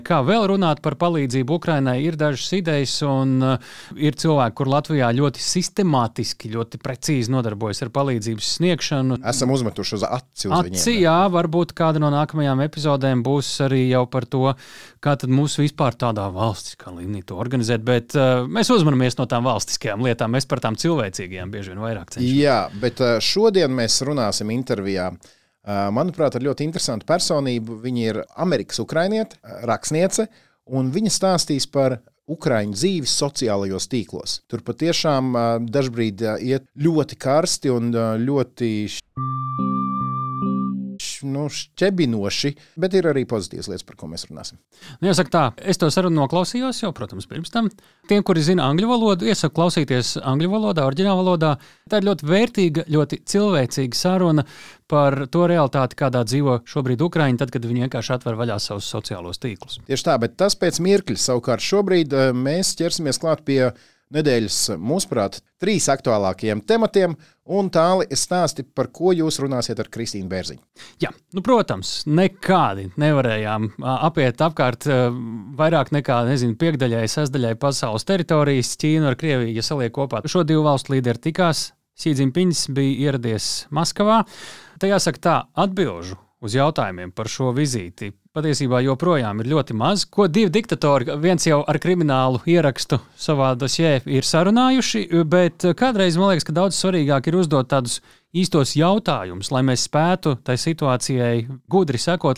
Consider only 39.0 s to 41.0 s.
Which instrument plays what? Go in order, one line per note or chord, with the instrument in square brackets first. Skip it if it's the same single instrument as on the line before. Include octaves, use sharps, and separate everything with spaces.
[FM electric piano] C3 [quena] D6
[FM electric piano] G3 C4
C3
G3 C4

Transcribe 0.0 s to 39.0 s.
kā vēl runāt par palīdzību Ukraiņai. Ir dažas idejas, un uh, ir cilvēki, kur Latvijā ļoti sistemātiski, ļoti precīzi nodarbojas ar palīdzības sniegšanu. Esam uzmetuši uz aci. Uz aci viņiem, jā, varbūt kāda no nākamajām epizodēm būs arī jau par to, kā mūsu vispār tādā valstiskā līmenī to organizēt. Bet uh, mēs uzmanamies no tām valstiskajām lietām, mēs par tām cilvēcīgām spēcīgiem bieži vien vairāk cenšamies. Jā, bet šodien mēs runāsim intervijā. Manuprāt, ar ļoti interesantu personību. Viņa ir Amerikas ukrainiete, rakstniece, un viņa stāstīs par Ukrāņu dzīves sociālajos tīklos. Tur patiešām dažkārt iet ļoti karsti un ļoti